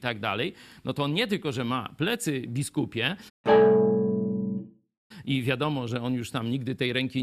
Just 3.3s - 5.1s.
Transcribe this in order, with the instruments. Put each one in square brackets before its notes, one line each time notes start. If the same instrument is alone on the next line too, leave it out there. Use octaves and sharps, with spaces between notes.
[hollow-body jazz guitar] C2 A2 A4 D5 G#5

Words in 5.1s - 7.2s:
i wiadomo, że on już tam nigdy tej ręki